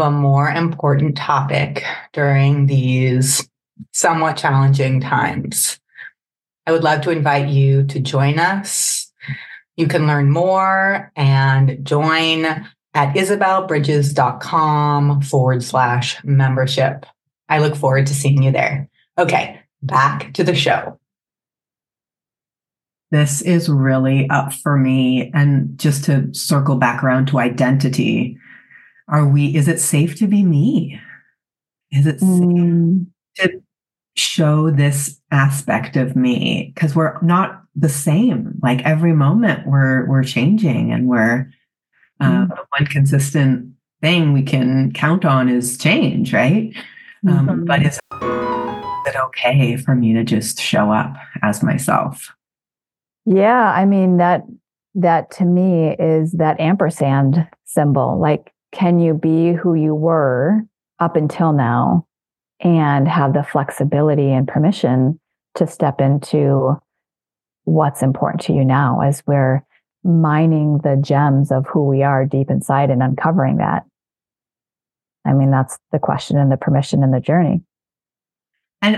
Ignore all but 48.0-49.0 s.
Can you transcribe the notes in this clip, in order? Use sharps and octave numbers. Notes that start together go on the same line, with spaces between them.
D#6
A#2 G#3 B3 C#6
C#6
B5
A#5
G#5
B5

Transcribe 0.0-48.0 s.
a more important topic during these somewhat challenging times. I would love to invite you to join us you can learn more and join at isabelbridges.com forward slash membership. I look forward to seeing you there. Okay, back to the show. This is really up for me. And just to circle back around to identity, are we, is it safe to be me? Is it mm. safe to show this aspect of me? Because we're not the same. Like every moment we're we're changing and we're uh, mm. one consistent thing we can count on is change, right? Um, mm-hmm. but is